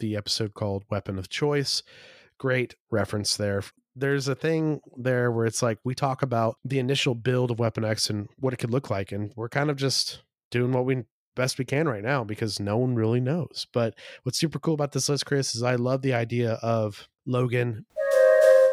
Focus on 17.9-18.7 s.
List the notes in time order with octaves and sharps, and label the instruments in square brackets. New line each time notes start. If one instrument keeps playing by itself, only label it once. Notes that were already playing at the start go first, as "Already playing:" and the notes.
[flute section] C#5 D#5
[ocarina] C5
C5